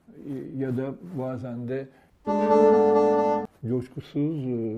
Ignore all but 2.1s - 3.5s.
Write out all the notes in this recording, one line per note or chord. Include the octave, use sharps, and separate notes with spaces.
G#3 D4
A3
A3 D4
A#3
B3 D4
D4
D4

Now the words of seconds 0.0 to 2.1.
ya da bazen de